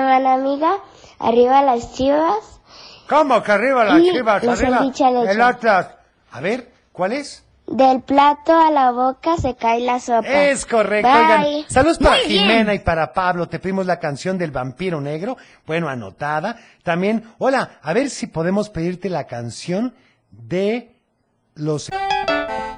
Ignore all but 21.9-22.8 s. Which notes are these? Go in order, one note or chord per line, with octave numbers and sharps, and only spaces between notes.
G4
G#5
F#3 G#3 D4 E5
A3 C4